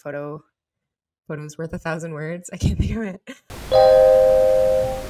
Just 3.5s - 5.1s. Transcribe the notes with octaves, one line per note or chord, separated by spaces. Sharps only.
C5 D#5 G5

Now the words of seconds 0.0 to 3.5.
Photo photos worth a thousand words. I can't think of it.